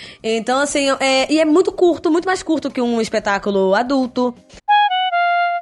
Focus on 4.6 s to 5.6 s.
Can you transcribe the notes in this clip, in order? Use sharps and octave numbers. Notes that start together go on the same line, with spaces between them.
G#5
F#5
F5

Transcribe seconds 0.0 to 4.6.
Então, assim, é, e é muito curto, muito mais curto que um espetáculo adulto.